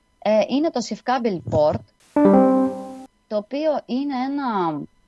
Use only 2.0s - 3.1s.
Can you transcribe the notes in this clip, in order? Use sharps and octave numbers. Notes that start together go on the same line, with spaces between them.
D4
G3
C4